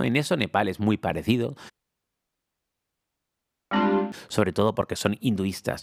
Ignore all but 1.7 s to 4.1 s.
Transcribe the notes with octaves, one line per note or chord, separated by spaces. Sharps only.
G3 G#3 C4 D4 F4